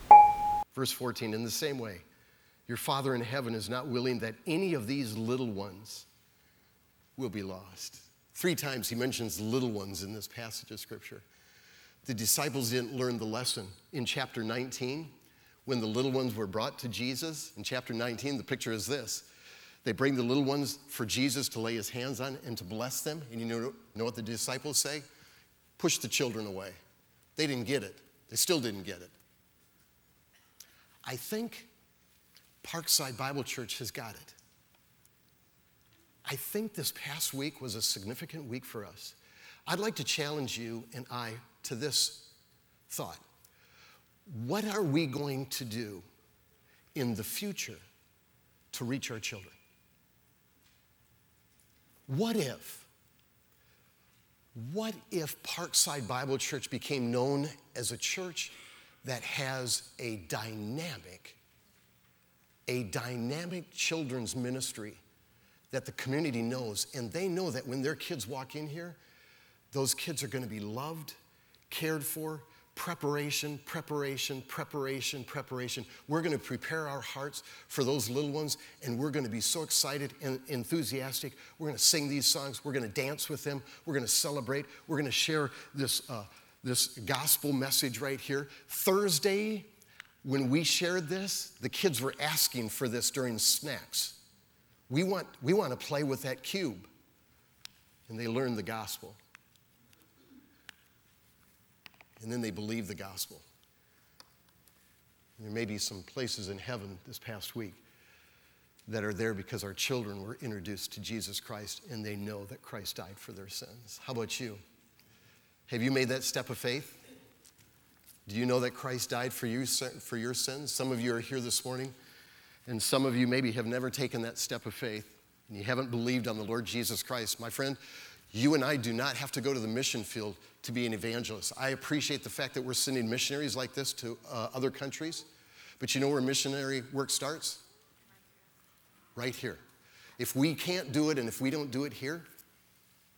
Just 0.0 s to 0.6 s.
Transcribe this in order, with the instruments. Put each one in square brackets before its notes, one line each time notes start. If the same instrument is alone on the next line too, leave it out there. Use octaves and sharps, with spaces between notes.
[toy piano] G#5